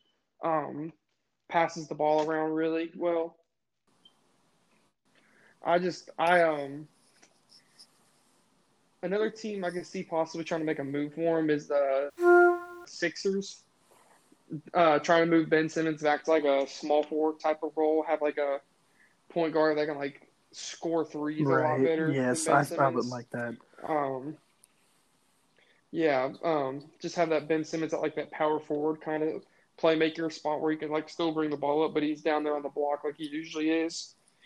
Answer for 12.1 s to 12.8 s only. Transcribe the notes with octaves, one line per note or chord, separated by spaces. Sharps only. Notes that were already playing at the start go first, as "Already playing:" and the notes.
F4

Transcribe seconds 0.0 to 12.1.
Um, passes the ball around really well. I just I um another team I can see possibly trying to make a move for him is the